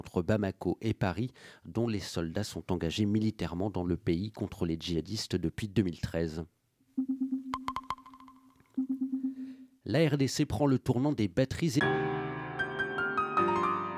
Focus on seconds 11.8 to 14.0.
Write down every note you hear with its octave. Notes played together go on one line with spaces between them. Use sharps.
D2 C3 D#3 G#6
G6
G6
F6
D#6
G2 F3 D#6
A#5
C6
D6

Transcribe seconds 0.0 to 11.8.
entre Bamako et Paris, dont les soldats sont engagés militairement dans le pays contre les djihadistes depuis 2013. La RDC prend le tournant des batteries